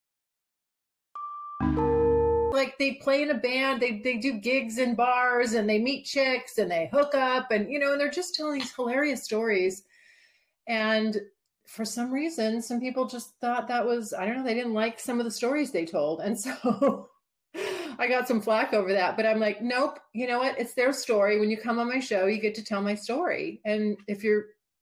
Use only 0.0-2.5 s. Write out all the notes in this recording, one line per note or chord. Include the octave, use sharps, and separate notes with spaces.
D6
D2 G#2 C4 D#4
A#4 A5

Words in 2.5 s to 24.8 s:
Like they play in a band, they they do gigs in bars, and they meet chicks and they hook up, and you know, and they're just telling these hilarious stories. And for some reason, some people just thought that was I don't know. They didn't like some of the stories they told, and so. I got some flack over that, but I'm like, nope. You know what? It's their story. When you come on my show, you get to tell my story, and if you're,